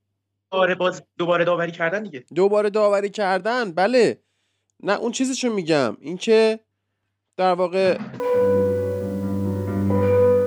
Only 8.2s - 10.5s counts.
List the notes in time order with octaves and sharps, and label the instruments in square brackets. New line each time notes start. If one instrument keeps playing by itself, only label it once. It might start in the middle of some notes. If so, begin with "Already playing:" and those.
Already playing: [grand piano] C#4 [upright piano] B4
[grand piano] G2
F#3
C#4
G2
G2
F#3
G2
[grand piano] B3 [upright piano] B4
[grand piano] B3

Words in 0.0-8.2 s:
دوباره باز دوباره داوری کردن دیگه. دوباره داوری کردن؟ بله. نه اون چیزشو میگم. اینکه در واقع